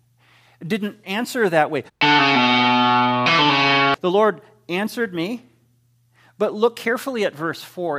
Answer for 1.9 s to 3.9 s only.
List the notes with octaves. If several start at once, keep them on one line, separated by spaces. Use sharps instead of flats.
D3
C#3
B2
E3
D3
C#3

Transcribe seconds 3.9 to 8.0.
The Lord answered me, but look carefully at verse 4.